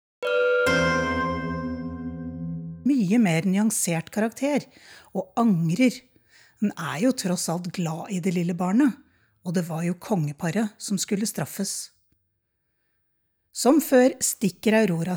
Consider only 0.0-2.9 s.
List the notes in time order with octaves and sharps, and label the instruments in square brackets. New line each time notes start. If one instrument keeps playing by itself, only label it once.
[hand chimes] B4 D5 F6
[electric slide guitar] E2 [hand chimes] C4 [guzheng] C5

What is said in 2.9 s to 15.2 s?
mye mer nyansert karakter, og angrer. Den er jo tross alt glad i det lille barnet, og det var jo kongeparet som skulle straffes. Som før stikker Aurora